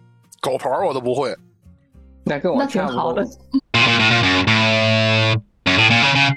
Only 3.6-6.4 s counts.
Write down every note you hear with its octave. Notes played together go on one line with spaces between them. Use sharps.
A#2
C3
A#2
A2
A#2
F#2
A2
F#2
A2
A#2
C#3
C#3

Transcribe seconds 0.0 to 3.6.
狗刨我都不会。那跟我那挺好的，